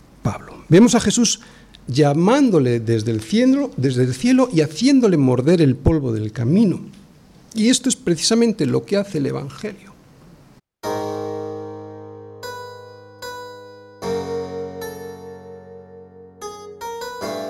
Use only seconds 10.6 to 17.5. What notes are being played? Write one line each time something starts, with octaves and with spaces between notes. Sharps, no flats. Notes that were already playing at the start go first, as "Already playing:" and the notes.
G#2 D#3 G#3 A#4
B4
B4
F#2 C#3 F#3 A#3
A4
G#4
A#4
B4
G2 E3 A3 F5